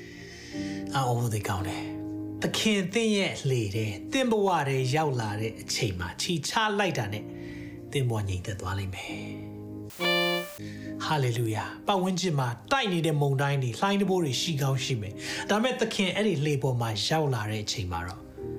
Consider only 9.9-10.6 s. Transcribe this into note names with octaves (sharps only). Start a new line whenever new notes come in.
F3 D5